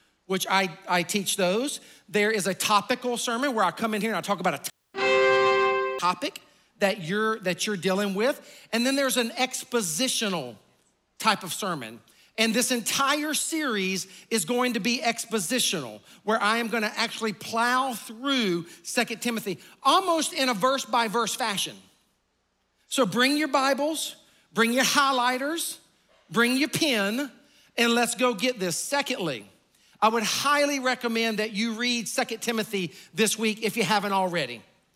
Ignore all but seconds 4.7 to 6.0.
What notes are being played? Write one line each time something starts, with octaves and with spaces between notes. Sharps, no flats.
G4 C5